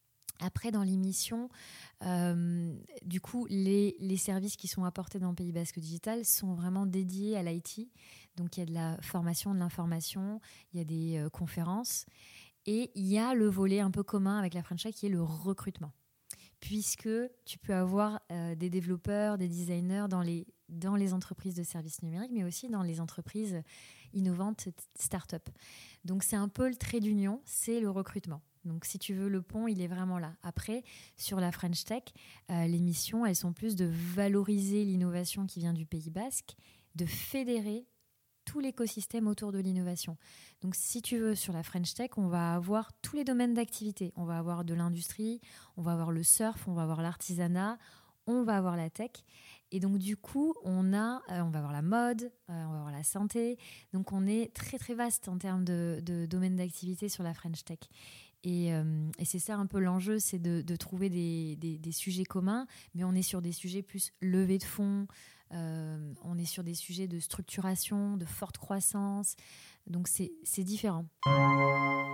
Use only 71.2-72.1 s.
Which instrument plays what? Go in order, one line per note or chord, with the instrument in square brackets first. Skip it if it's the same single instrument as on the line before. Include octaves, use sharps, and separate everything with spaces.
[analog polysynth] C#3 C6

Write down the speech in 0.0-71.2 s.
Après, dans l'émission, du coup, les, services qui sont apportés dans Pays Basque Digital sont vraiment dédiés à l'IT. Donc, il y a de la formation, de l'information, il y a des conférences. Et il y a le volet un peu commun avec la franchise qui est le recrutement. Puisque tu peux avoir euh, des développeurs, des designers dans les, dans les entreprises de services numériques, mais aussi dans les entreprises innovantes start-up. Donc c'est un peu le trait d'union, c'est le recrutement. Donc, si tu veux, le pont, il est vraiment là. Après, sur la French Tech, euh, les missions, elles sont plus de valoriser l'innovation qui vient du Pays Basque, de fédérer tout l'écosystème autour de l'innovation. Donc si tu veux, sur la French Tech, on va avoir tous les domaines d'activité. On va avoir de l'industrie, on va avoir le surf, on va avoir l'artisanat, on va avoir la tech. Et donc du coup, on, a, euh, on va avoir la mode, euh, on va avoir la santé. Donc on est très très vaste en termes de, de domaines d'activité sur la French Tech. Et, c'est ça un peu l'enjeu, c'est de, trouver des, sujets communs, mais on est sur des sujets plus levés de fonds, on est sur des sujets de structuration, de forte croissance. Donc c'est différent.